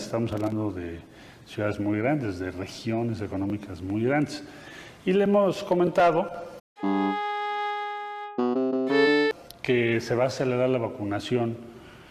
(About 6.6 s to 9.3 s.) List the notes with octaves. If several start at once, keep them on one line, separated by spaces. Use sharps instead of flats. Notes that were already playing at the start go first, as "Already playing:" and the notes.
G2 G#4
B2
C3
C3
C#3 A4
D3